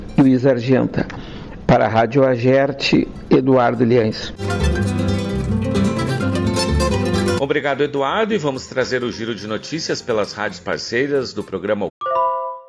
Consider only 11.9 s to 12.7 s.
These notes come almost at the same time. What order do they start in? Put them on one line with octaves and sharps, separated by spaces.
D6 C5 E5 B5